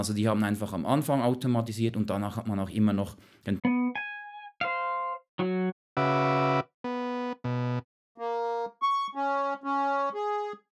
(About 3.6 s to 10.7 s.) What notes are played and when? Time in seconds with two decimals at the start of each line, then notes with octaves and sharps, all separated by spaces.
3.65 B3
3.96 G#5
4.61 C5 F5
5.39 F#3 F#4
5.97 C#3 F#4 B4 E5 D6
6.84 B3
7.44 B2
8.18 A#3
8.82 C#6
9.15 C#4
9.64 C#4
10.14 G#4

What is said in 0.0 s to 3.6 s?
Also die haben einfach am Anfang automatisiert und danach hat man auch immer noch den